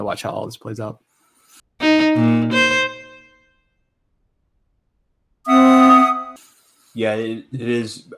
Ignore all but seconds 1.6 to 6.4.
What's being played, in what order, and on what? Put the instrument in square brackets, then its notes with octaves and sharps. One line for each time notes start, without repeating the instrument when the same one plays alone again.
[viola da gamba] D#4
A#2
C5
[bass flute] C4 [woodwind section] E5 F#5 D#6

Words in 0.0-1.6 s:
watch how all this plays out.